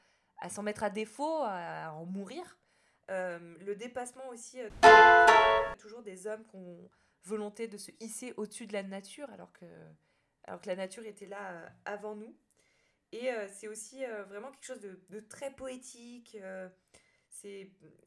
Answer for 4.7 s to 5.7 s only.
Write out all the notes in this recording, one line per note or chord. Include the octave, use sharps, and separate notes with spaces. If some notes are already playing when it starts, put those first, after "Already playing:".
F4 A4 B4 F5
A4 A#4 C#5 E5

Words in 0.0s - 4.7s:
s'en mettre à défaut, à en mourir. Euh, le dépassement aussi euh,